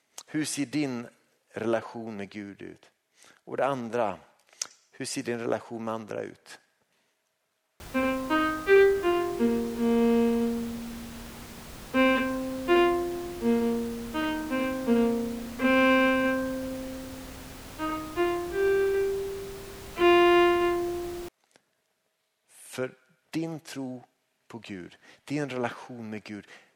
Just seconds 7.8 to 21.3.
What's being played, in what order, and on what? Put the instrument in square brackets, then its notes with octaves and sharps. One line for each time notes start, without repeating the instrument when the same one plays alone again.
[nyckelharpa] C4
D#4
G4
F4
A#3
A#3
C4
F4
A#3
D#4
C4
A#3
C4
D#4
F4
G4
F4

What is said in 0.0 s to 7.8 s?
Hur ser din relation med Gud ut? Och det andra, hur ser din relation med andra ut?